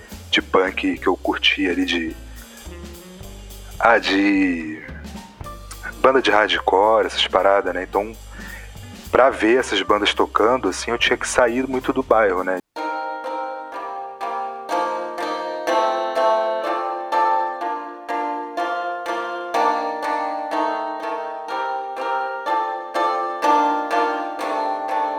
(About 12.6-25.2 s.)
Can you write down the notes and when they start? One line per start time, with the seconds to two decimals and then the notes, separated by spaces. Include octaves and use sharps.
12.76 C4 D#4 A#4
13.24 C4 D#4 A#4
13.72 C3 G3 A#3
14.21 C3 G3 A#3
14.69 F3 A#3 D#4
15.18 F3 A#3 D#4
15.67 F3 A3 C4
16.15 F3 A3 C4
16.64 C4 F4 A4 D5
17.12 C4 F4 A4 D5
17.61 A#3 D4 F4
18.09 A#3 D4 F4
18.57 F3 A#3 F4
19.06 F3 A#3 F4
19.54 D#3 A#3 D4
20.03 D#3 A#3 D4
20.51 D#3 A3 D#4
21.00 D#3 A3 D#4
21.48 G3 C4 G4 A#4
21.96 G3 C4 G4 A#4
22.46 C4 F4 A4 D5
22.94 C4 F4 A4 D5
23.42 D#3 A#3 D4 F4
23.91 D#3 A#3 D4 F4
24.39 C3 D#3 A3 D4
24.88 C3 D#3 A3 D4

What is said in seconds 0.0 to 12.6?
de punk que eu curtia ali, de. Ah, de. Banda de hardcore, essas paradas, né? Então, pra ver essas bandas tocando, assim, eu tinha que sair muito do bairro, né?